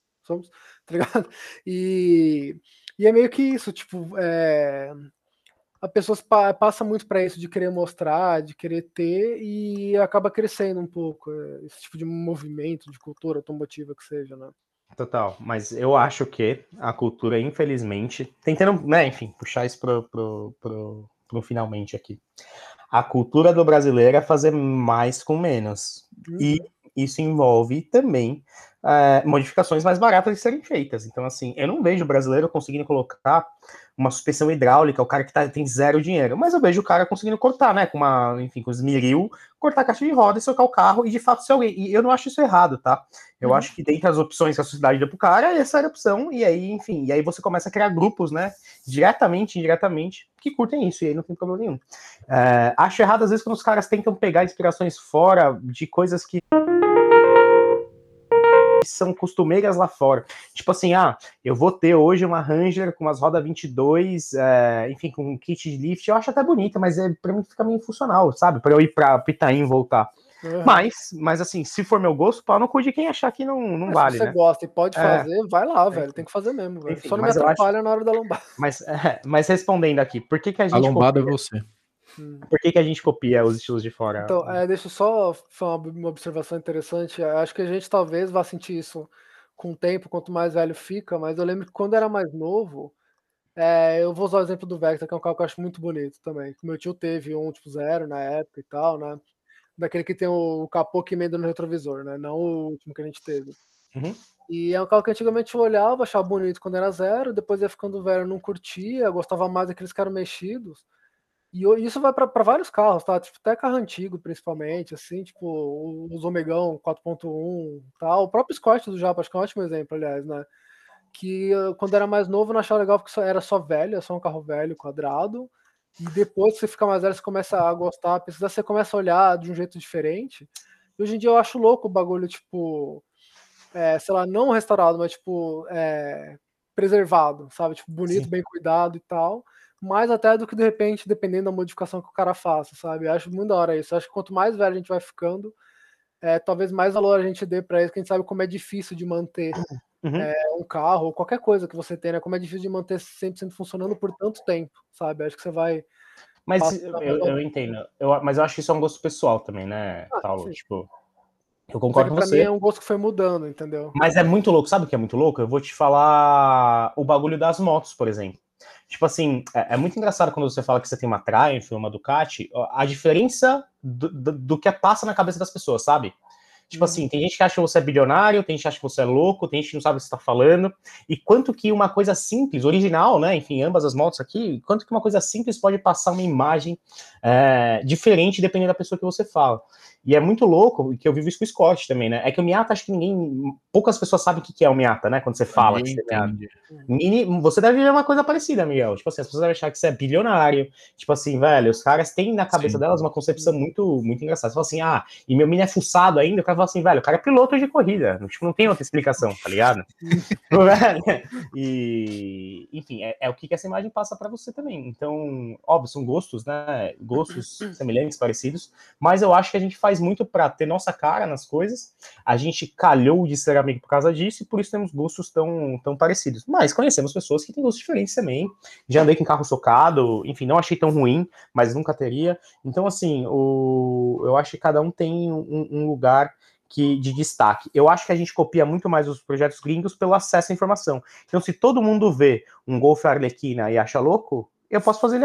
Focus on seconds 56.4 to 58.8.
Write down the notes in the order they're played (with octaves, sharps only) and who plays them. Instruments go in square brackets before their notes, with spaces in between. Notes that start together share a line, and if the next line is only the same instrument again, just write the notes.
[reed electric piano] D#4
F4
G#4
A#4
A#4
C5
A#4
A#4
A#4
C5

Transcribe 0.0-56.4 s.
Somos, tá ligado? E, e é meio que isso, tipo, é, a pessoa passa muito pra isso de querer mostrar, de querer ter e acaba crescendo um pouco é, esse tipo de movimento, de cultura automotiva que seja, né? Total, mas eu acho que a cultura, infelizmente, tentando, né, enfim, puxar isso pro, pro, pro, pro finalmente aqui. A cultura do brasileiro é fazer mais com menos. E isso envolve também é, modificações mais baratas de serem feitas. Então, assim, eu não vejo o brasileiro conseguindo colocar uma suspensão hidráulica, o cara que tá, tem zero dinheiro, mas eu vejo o cara conseguindo cortar, né, com uma, enfim, com esmeril, cortar a caixa de roda e socar o carro e de fato ser alguém. E eu não acho isso errado, tá? Eu Uhum. acho que dentre as opções que a sociedade deu pro cara, essa era a opção, e aí, enfim, e aí você começa a criar grupos, né, diretamente, indiretamente, que curtem isso, e aí não tem problema nenhum. É, acho errado às vezes quando os caras tentam pegar inspirações fora de coisas que